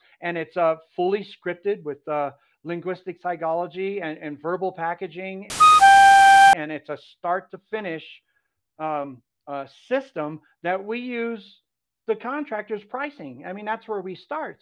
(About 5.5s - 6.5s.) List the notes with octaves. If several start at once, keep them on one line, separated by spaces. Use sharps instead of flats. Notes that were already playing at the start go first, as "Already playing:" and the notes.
D#6
G5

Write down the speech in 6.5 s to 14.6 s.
And it's a start to finish um, uh, system that we use the contractor's pricing. I mean, that's where we start.